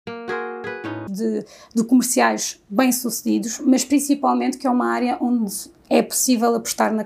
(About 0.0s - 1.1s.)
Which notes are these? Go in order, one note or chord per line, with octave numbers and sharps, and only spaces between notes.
A#3
F#4 G#4 A#4 C5
G#4 B4
A2 C#4 D#4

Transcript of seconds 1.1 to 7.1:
de, de comerciais bem-sucedidos, mas principalmente que é uma área onde é possível apostar na